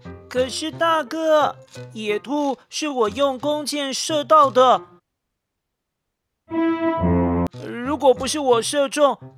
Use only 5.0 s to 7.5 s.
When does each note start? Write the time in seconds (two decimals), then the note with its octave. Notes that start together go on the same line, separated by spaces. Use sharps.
6.53 E4
7.02 F2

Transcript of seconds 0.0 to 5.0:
可是大哥，野兔是我用弓箭射到的，